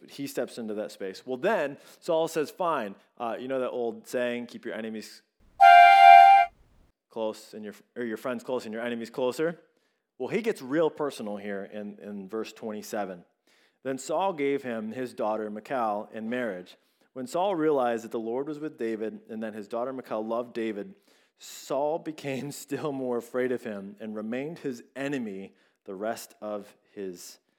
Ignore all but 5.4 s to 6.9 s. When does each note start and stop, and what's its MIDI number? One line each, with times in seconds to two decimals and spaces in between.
5.59 6.40 77
5.59 6.40 79